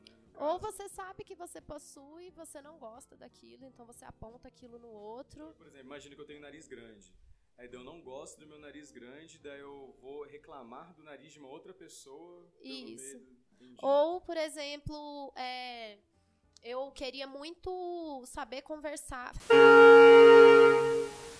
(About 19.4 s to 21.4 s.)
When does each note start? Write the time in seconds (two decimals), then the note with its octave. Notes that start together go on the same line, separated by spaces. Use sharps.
19.51 C#3 G#4 A#4